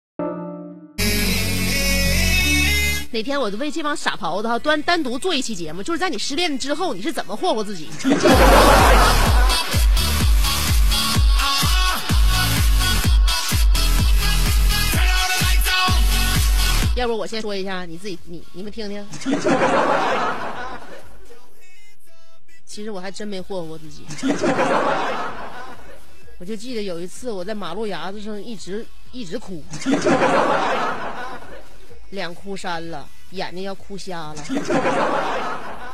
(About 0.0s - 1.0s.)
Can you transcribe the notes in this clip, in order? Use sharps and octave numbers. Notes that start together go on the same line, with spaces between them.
F3 D4 D#4 E6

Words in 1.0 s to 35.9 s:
哪天我就为这帮傻狍子哈端单独做一期节目，就是在你失恋之后你是怎么霍霍自己。要不我先说一下，你自己你你们听听。其实我还真没霍霍过自己。我就记得有一次我在马路牙子上一直一直哭，脸哭山了，眼睛要哭瞎了，